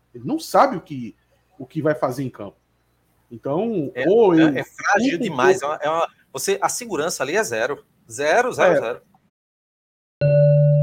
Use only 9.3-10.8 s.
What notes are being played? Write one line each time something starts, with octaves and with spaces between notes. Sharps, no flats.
D3